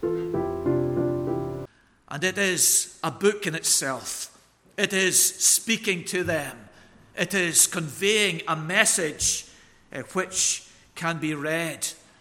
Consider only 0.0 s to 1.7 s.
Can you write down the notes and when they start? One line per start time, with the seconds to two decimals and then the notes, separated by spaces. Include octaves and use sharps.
0.02 E3 F4 A4
0.34 F2 E4 G4
0.65 C3 D4 F4
0.96 F2 D4 F4
1.27 E3 E4 G4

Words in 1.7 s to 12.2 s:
And it is a book in itself. It is speaking to them. It is conveying a message uh, which can be read